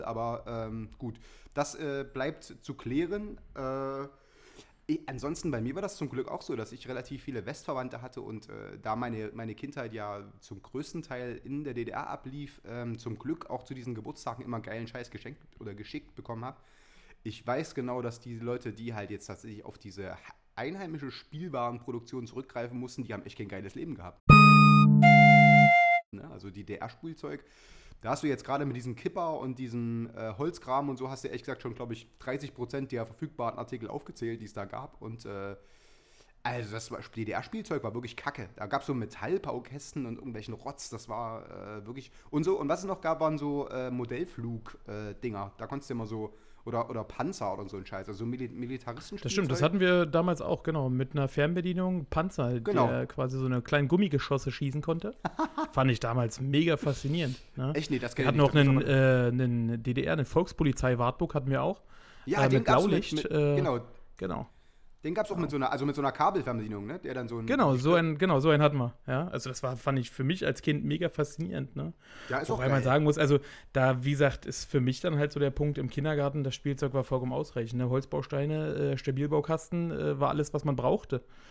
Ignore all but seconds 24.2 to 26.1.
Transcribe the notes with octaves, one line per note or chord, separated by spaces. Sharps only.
D3 G#3 D#6
F5